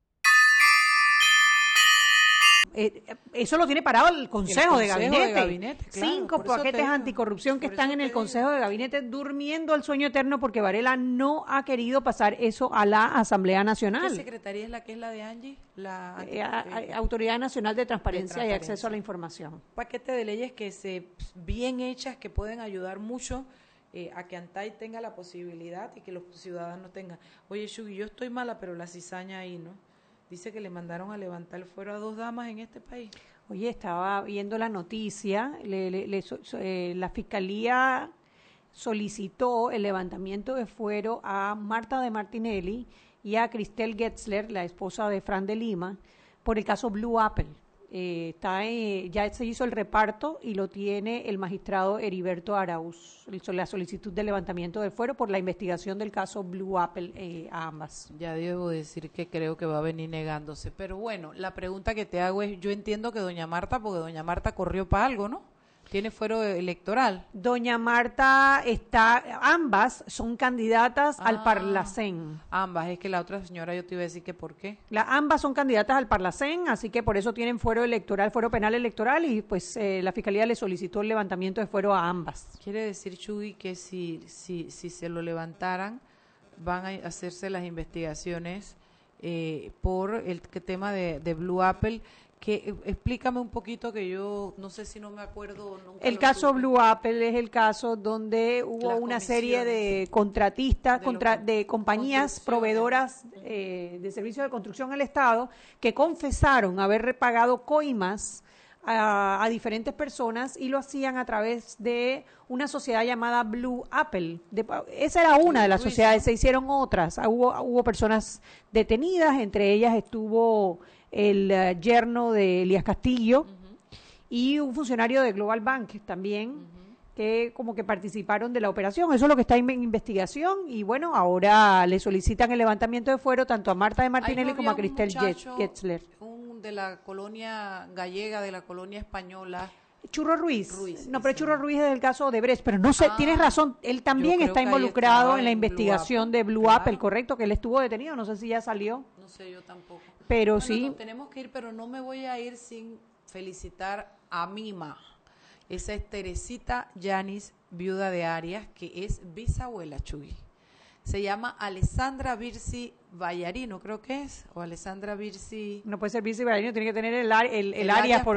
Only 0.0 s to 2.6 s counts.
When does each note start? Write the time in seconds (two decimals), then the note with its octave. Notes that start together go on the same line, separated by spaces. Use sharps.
0.24 C#6 D#6 A6 B6 D#7
0.60 D6 C7 D7
1.20 A6 D#7 G7
1.76 D#6 A#6 B6 D#7 F#7 G7
2.41 D6 C7 D#7 F7